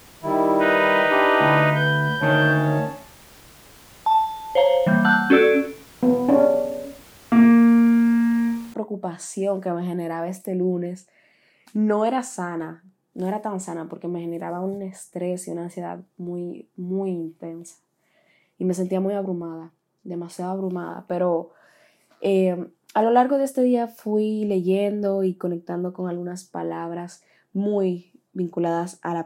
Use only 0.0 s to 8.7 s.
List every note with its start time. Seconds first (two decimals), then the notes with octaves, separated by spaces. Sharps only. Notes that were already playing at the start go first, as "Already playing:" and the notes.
0.23 D#3 G3 E4
0.59 D#4 B4
1.11 D4 E4 G4
1.40 D2
1.75 B4 G6
2.21 D2 D#3 C#4 C#5 A5
4.06 A5
4.55 C5 C#5 F5 A#5
4.86 E3 G3 A#3 G6
5.05 F#5 A5 E6 F#6 G6
5.30 C#4 F#4 A4 D5 E6 D7
6.03 B3
6.28 C#4 D4
7.32 A#3